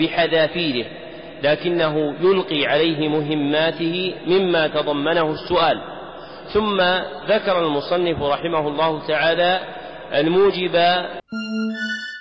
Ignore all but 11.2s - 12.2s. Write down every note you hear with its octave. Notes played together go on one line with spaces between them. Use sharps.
A3 F6
F#6 A6